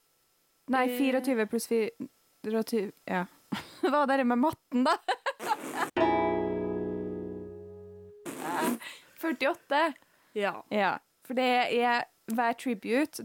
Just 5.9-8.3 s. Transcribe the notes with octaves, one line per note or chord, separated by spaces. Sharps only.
B1 F#2 E4 F4 G#4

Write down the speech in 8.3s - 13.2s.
48. Ja. Ja. For det er hver tribute.